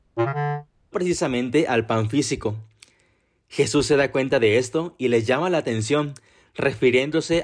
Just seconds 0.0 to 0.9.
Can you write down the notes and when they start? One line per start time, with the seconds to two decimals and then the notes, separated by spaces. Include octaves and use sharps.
0.18 A#2
0.26 C#3
0.34 D3